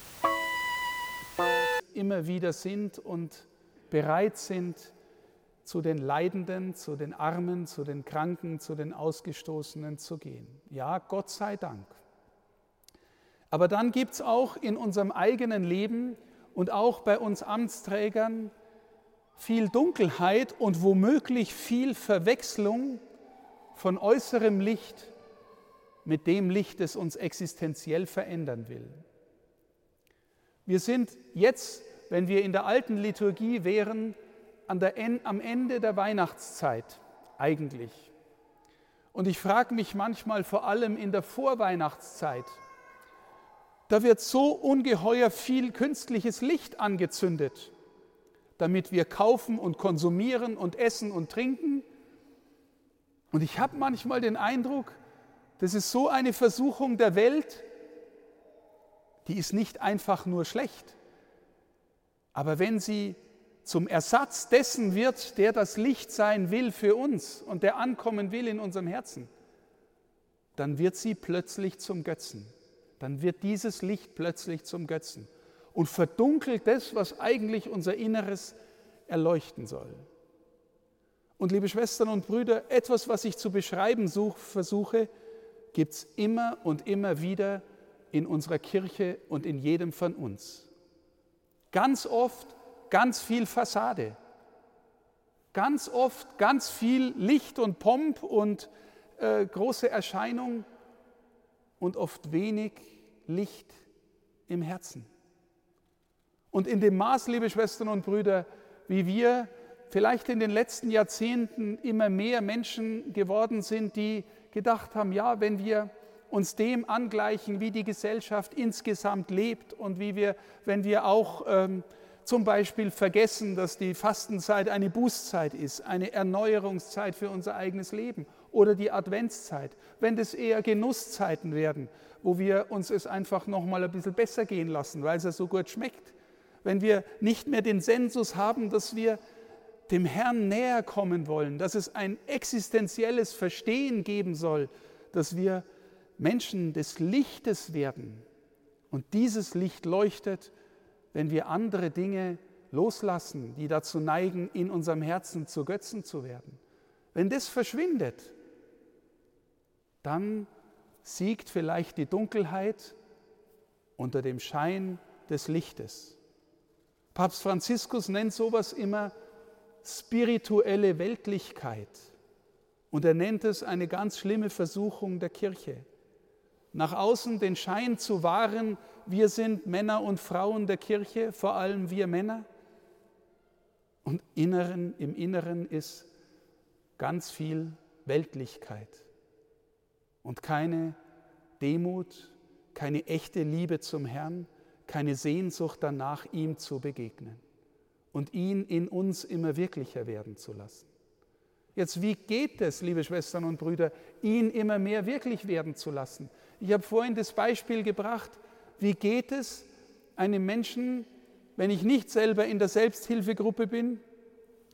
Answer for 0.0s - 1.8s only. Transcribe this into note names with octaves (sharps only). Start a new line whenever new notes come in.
E4 C#5 B5
F3 B4 A5 E6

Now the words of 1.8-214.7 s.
immer wieder sind und bereit sind, zu den Leidenden, zu den Armen, zu den Kranken, zu den Ausgestoßenen zu gehen. Ja, Gott sei Dank. Aber dann gibt es auch in unserem eigenen Leben und auch bei uns Amtsträgern viel Dunkelheit und womöglich viel Verwechslung von äußerem Licht mit dem Licht, das uns existenziell verändern will. Wir sind jetzt, wenn wir in der alten Liturgie wären, am Ende der Weihnachtszeit eigentlich. Und ich frage mich manchmal vor allem in der Vorweihnachtszeit, da wird so ungeheuer viel künstliches Licht angezündet, damit wir kaufen und konsumieren und essen und trinken. Und ich habe manchmal den Eindruck, das ist so eine Versuchung der Welt, die ist nicht einfach nur schlecht. Aber wenn sie zum Ersatz dessen wird, der das Licht sein will für uns und der ankommen will in unserem Herzen, dann wird sie plötzlich zum Götzen. Dann wird dieses Licht plötzlich zum Götzen und verdunkelt das, was eigentlich unser Inneres erleuchten soll. Und liebe Schwestern und Brüder, etwas, was ich zu beschreiben such, versuche, gibt es immer und immer wieder in unserer Kirche und in jedem von uns. Ganz oft ganz viel Fassade, ganz oft ganz viel Licht und Pomp und äh, große Erscheinung und oft wenig Licht im Herzen Und in dem Maß, liebe Schwestern und Brüder, wie wir vielleicht in den letzten Jahrzehnten immer mehr Menschen geworden sind, die gedacht haben, ja, wenn wir uns dem angleichen, wie die Gesellschaft insgesamt lebt und wie wir, wenn wir auch ähm, zum Beispiel vergessen, dass die Fastenzeit eine Bußzeit ist, eine Erneuerungszeit für unser eigenes Leben oder die Adventszeit, wenn das eher Genusszeiten werden, wo wir uns es einfach noch mal ein bisschen besser gehen lassen, weil es ja so gut schmeckt, wenn wir nicht mehr den Sensus haben, dass wir dem Herrn näher kommen wollen, dass es ein existenzielles Verstehen geben soll, dass wir Menschen des Lichtes werden. Und dieses Licht leuchtet wenn wir andere Dinge loslassen, die dazu neigen, in unserem Herzen zu Götzen zu werden. Wenn das verschwindet, dann siegt vielleicht die Dunkelheit unter dem Schein des Lichtes. Papst Franziskus nennt sowas immer spirituelle Weltlichkeit und er nennt es eine ganz schlimme Versuchung der Kirche nach außen den Schein zu wahren, wir sind Männer und Frauen der Kirche, vor allem wir Männer. Und inneren, im Inneren ist ganz viel Weltlichkeit und keine Demut, keine echte Liebe zum Herrn, keine Sehnsucht danach, ihm zu begegnen und ihn in uns immer wirklicher werden zu lassen. Jetzt, wie geht es, liebe Schwestern und Brüder, ihn immer mehr wirklich werden zu lassen? Ich habe vorhin das Beispiel gebracht, wie geht es einem Menschen, wenn ich nicht selber in der Selbsthilfegruppe bin,